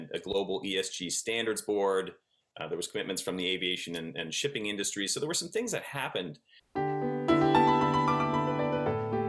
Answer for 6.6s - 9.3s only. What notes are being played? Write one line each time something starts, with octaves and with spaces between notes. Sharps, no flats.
D3 G4
B3
D3 E4
G4
B3 A5
B5
D3 B5
B5
B3 D6
D6
D3 B5
B4
B3 D5
B4
A2 A4
A3 G4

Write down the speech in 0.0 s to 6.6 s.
a global ESG standards board. Uh, there was commitments from the aviation and, and, shipping industry. So there were some things that happened.